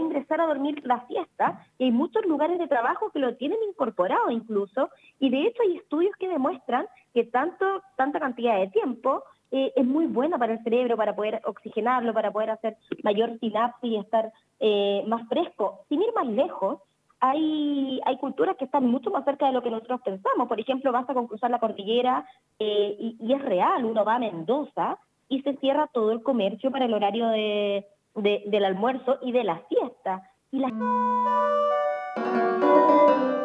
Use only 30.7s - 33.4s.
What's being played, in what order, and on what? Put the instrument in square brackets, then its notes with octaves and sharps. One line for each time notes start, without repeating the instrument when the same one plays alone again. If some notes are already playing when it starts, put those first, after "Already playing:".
Already playing: [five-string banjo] A3
[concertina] B4
D5
F#5
[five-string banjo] A#3 [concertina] F#4
[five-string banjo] B3
A#3
[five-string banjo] D4 [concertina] B4
[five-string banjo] D#4
D4
[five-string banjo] C4 [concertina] D5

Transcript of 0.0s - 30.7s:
ingresar a dormir la siesta. Y hay muchos lugares de trabajo que lo tienen incorporado incluso. Y de hecho hay estudios que demuestran que tanto, tanta cantidad de tiempo eh, es muy buena para el cerebro, para poder oxigenarlo, para poder hacer mayor sinapsis y estar eh, más fresco. Sin ir más lejos, hay, hay culturas que están mucho más cerca de lo que nosotros pensamos. Por ejemplo, basta con cruzar la cordillera eh, y, es real, uno va a Mendoza y se cierra todo el comercio para el horario de, del almuerzo y de la siesta. Y la